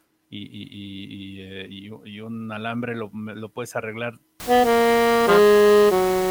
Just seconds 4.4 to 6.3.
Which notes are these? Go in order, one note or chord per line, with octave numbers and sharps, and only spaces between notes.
B3
A#3
F3 G#3
F#3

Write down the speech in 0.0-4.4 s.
eh, y, un alambre lo, puedes arreglar,